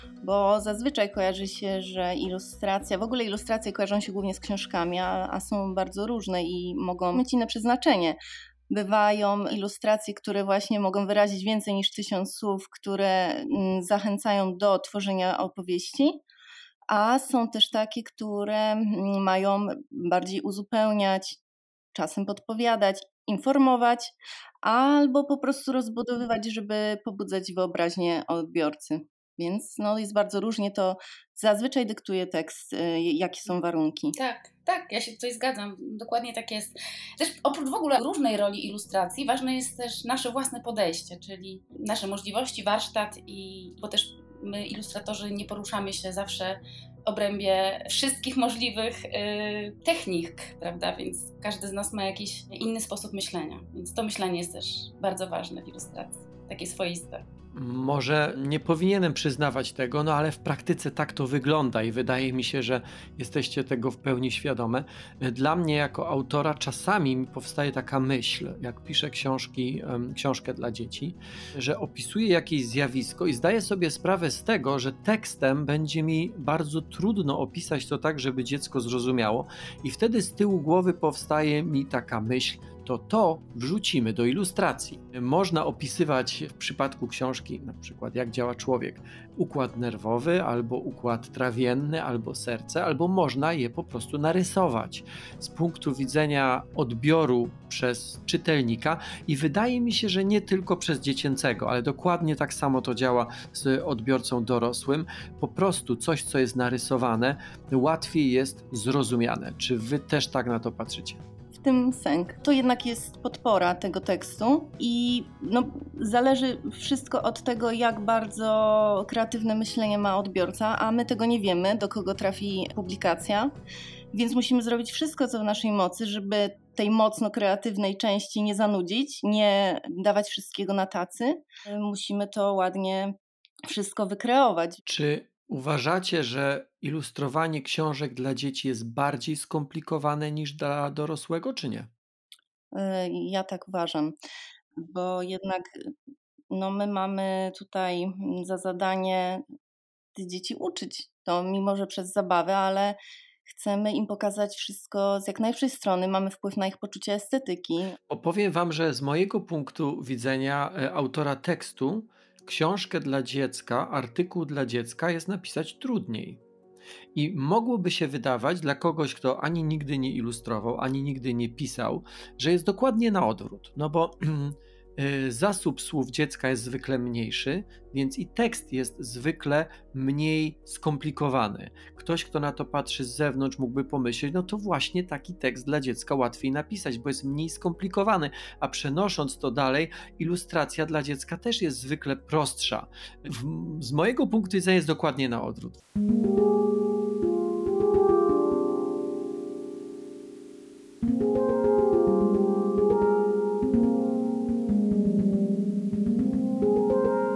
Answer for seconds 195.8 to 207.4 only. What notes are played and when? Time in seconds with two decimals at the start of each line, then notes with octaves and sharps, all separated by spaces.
195.96 G#3
196.09 A#3
196.24 G4
196.37 G#4
197.22 F4
197.66 G4
197.80 G#4
197.94 G4
198.09 F4
198.29 D4
198.51 C4
201.03 A#3
201.08 C4
201.21 G#4
201.35 C5
201.49 A#4
201.64 G#4
201.78 G4
201.93 F4
202.07 G3
202.21 G#3
202.34 G4
202.78 G#4
202.90 A#4
203.02 G#4
203.63 C4
203.74 A#3
203.83 C4
204.49 A#3
204.69 G#3
204.91 G3
205.05 F3
205.19 G3
205.33 G#3
205.93 G#3
206.06 A#3
206.19 C4
206.33 C4
206.62 G#4
206.76 A#4
206.90 C5
207.05 A#4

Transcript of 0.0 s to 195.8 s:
bo zazwyczaj kojarzy się, że ilustracja, w ogóle ilustracje kojarzą się głównie z książkami, a, a są bardzo różne i mogą mieć inne przeznaczenie. Bywają ilustracje, które właśnie mogą wyrazić więcej niż tysiąc słów, które mm, zachęcają do tworzenia opowieści, a są też takie, które mm, mają bardziej uzupełniać, czasem podpowiadać informować, albo po prostu rozbudowywać, żeby pobudzać wyobraźnię odbiorcy. Więc no, jest bardzo różnie, to zazwyczaj dyktuje tekst, y, jakie są warunki. Tak, tak, ja się tutaj zgadzam, dokładnie tak jest. Też oprócz w ogóle różnej roli ilustracji, ważne jest też nasze własne podejście, czyli nasze możliwości, warsztat i bo też my ilustratorzy nie poruszamy się zawsze obrębie wszystkich możliwych y, technik, prawda? Więc każdy z nas ma jakiś inny sposób myślenia. Więc to myślenie jest też bardzo ważne w ilustracji, takie swoiste. Może nie powinienem przyznawać tego, no ale w praktyce tak to wygląda i wydaje mi się, że jesteście tego w pełni świadome. Dla mnie, jako autora, czasami powstaje taka myśl, jak piszę książki, książkę dla dzieci, że opisuję jakieś zjawisko i zdaję sobie sprawę z tego, że tekstem będzie mi bardzo trudno opisać to tak, żeby dziecko zrozumiało, i wtedy z tyłu głowy powstaje mi taka myśl, to to wrzucimy do ilustracji. Można opisywać w przypadku książki, na przykład jak działa człowiek, układ nerwowy, albo układ trawienny, albo serce, albo można je po prostu narysować z punktu widzenia odbioru przez czytelnika i wydaje mi się, że nie tylko przez dziecięcego, ale dokładnie tak samo to działa z odbiorcą dorosłym. Po prostu coś, co jest narysowane, łatwiej jest zrozumiane. Czy wy też tak na to patrzycie? Tym sęk. To jednak jest podpora tego tekstu i no, zależy wszystko od tego, jak bardzo kreatywne myślenie ma odbiorca, a my tego nie wiemy, do kogo trafi publikacja. Więc musimy zrobić wszystko, co w naszej mocy, żeby tej mocno kreatywnej części nie zanudzić, nie dawać wszystkiego na tacy. Musimy to ładnie wszystko wykreować. Czy Uważacie, że ilustrowanie książek dla dzieci jest bardziej skomplikowane niż dla dorosłego, czy nie? E, ja tak uważam, bo jednak no my mamy tutaj za zadanie te dzieci uczyć. To mimo, że przez zabawę, ale chcemy im pokazać wszystko z jak najlepszej strony, mamy wpływ na ich poczucie estetyki. Opowiem Wam, że z mojego punktu widzenia e, autora tekstu, książkę dla dziecka, artykuł dla dziecka jest napisać trudniej. I mogłoby się wydawać dla kogoś, kto ani nigdy nie ilustrował, ani nigdy nie pisał, że jest dokładnie na odwrót. No bo zasób słów dziecka jest zwykle mniejszy, więc i tekst jest zwykle mniej skomplikowany. Ktoś, kto na to patrzy z zewnątrz, mógłby pomyśleć, no to właśnie taki tekst dla dziecka łatwiej napisać, bo jest mniej skomplikowany, a przenosząc to dalej, ilustracja dla dziecka też jest zwykle prostsza. Z mojego punktu widzenia jest dokładnie na odwrót.